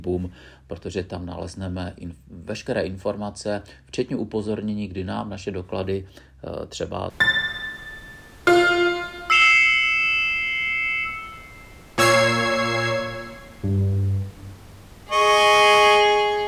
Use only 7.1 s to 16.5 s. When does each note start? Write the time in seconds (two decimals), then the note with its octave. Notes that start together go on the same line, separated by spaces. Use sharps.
7.20 A6
8.47 F4
9.30 E6 C7 C#7 E7 F7 G7
11.98 A#2 C#5 E6 G#6 C7
13.63 G2
15.11 G#4 D#5 C#6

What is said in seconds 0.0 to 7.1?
boom, protože tam nalezneme in, veškeré informace, včetně upozornění, kdy nám naše doklady, eh, třeba